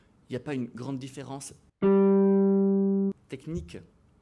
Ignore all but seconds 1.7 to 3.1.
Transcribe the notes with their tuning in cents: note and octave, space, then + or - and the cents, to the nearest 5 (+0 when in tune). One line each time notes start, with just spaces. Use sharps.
G3 +0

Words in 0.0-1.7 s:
il n'y a pas une grande différence